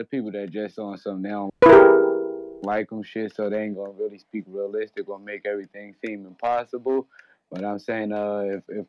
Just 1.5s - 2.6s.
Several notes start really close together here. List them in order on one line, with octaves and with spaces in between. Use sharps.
B4 E4 A#4 G4 G#4